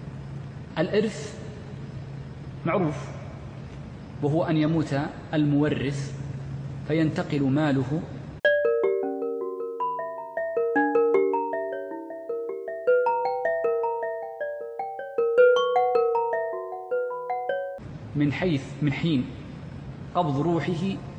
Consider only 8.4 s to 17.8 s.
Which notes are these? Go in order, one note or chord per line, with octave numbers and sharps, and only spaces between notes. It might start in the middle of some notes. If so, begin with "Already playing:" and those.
D5
A#4
G4
C#4
A#4
F#4
A#4
B5
E5
A#5
E5
A#4
D4
A#4
G4
A#5
E5
C#5
E4
E5
A#4
G4
E5
B4
A#5
G5
E5
A#4
A#5
E5
G5
D5
A#4
G5
C#5
A#4
B4
C#6
F#5
A#4
A#5
E5
F#4
F#5
B4
B5
F#5
C#5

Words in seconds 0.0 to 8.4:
الإرث معروف وهو أن يموت المورث فينتقل ماله